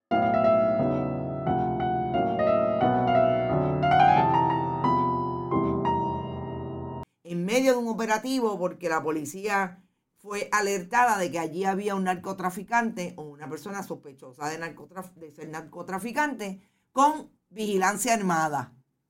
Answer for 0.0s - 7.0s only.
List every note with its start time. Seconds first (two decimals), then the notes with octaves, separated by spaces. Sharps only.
0.11 B1 A2 F#3 B3 F5
0.22 F5
0.34 E5
0.44 E5
0.78 E2 C#3 F#3 B3 D#4
1.46 D2 C3 F3 F#5
1.80 F#5
2.14 A1 A2 F#3 A#3 C#4 F5
2.39 D#5
2.47 E5
2.81 C2 B2 F#3 B3 F#5
3.07 F5
3.15 E5
3.49 F2 D3 F#3
3.83 F5
3.91 F#5
4.00 G5
4.08 G#5
4.16 F2 C3 E3 A5
4.34 A#5
4.50 A#5
4.83 E2 C3 F3 B5
5.51 F1 E2 C3 E3 G3 C6
5.85 A#5